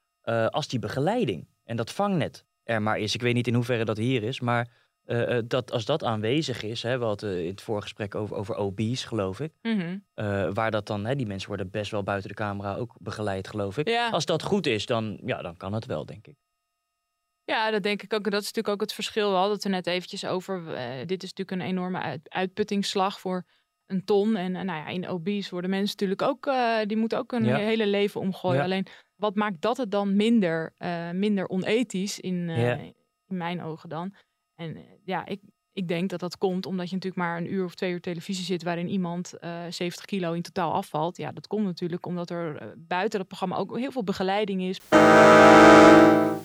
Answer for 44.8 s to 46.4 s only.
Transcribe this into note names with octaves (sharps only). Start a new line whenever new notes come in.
A2 D#3 E3 D#4 E4 G4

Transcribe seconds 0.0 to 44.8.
Uh, als die begeleiding en dat vangnet er maar is. Ik weet niet in hoeverre dat hier is, maar uh, dat, als dat aanwezig is, hè, we hadden in het voorgesprek over, over OB's, geloof ik. Mm -hmm. uh, waar dat dan, hè, die mensen worden best wel buiten de camera ook begeleid, geloof ik. Ja. Als dat goed is, dan, ja, dan kan het wel, denk ik. Ja, dat denk ik ook. Dat is natuurlijk ook het verschil. We hadden het er net eventjes over. Dit is natuurlijk een enorme uit, uitputtingsslag voor een ton. En nou ja, in OB's worden mensen natuurlijk ook, die moeten ook ja. hele leven omgooien. Ja. Alleen, wat maakt dat het dan minder, minder onethisch in, in mijn ogen dan? En ja, ik, ik denk dat dat komt omdat je natuurlijk maar een uur of twee uur televisie zit waarin iemand uh, 70 kilo in totaal afvalt. Ja, dat komt natuurlijk omdat er uh, buiten het programma ook heel veel begeleiding is,